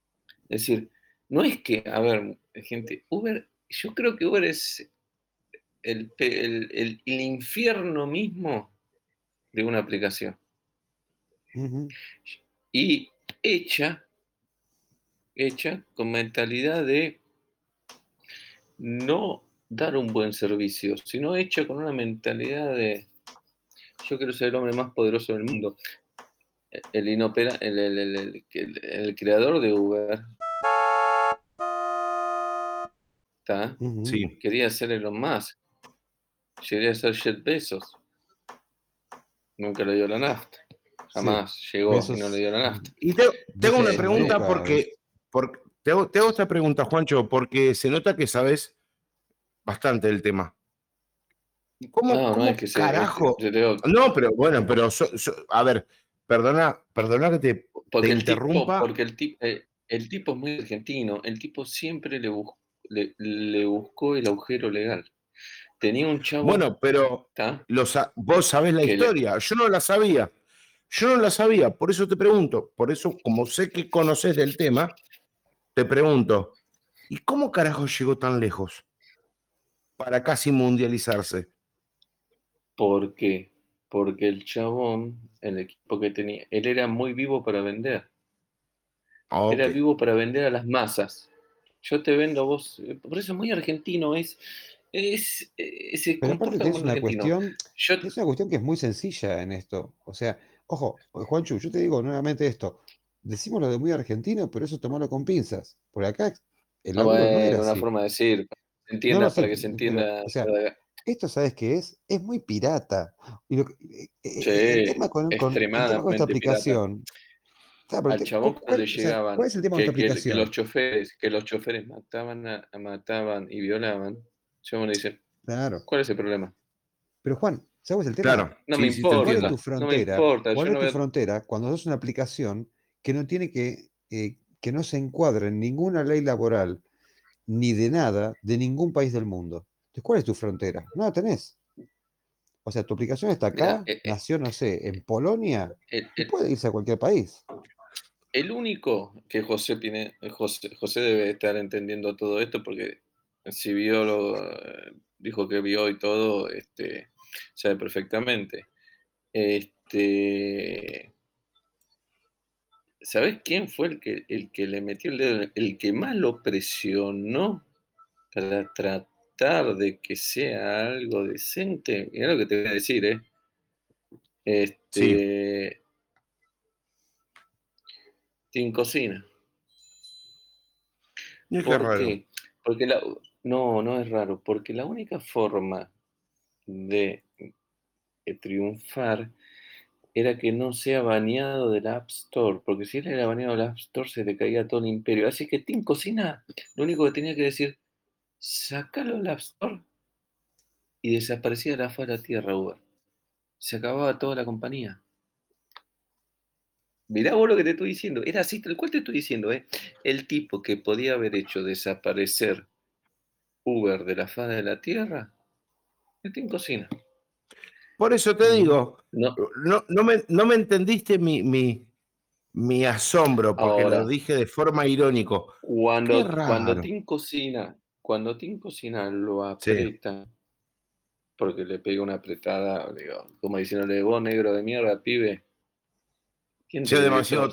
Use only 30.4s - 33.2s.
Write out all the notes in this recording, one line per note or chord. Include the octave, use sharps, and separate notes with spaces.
E5
A4 C#5 F5 G#5
F4 D#5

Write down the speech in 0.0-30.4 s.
Es decir, no es que, a ver, gente, Uber, yo creo que Uber es el, el- el- el infierno mismo de una aplicación. Y hecha, hecha con mentalidad de no dar un buen servicio, sino hecha con una mentalidad de yo quiero ser el hombre más poderoso del mundo. El, inopera, el, el- el- el- el- el creador de Uber